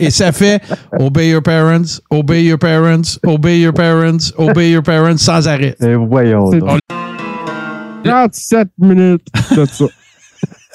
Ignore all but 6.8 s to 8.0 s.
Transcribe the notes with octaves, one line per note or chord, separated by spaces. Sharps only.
F3 A#3
E3 G#3
A#3
D#3 A3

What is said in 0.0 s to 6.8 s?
Et ça fait Obey Your Parents, Obey Your Parents, Obey Your Parents, Obey Your Parents sans arrêt. Eh, voyons C'est donc.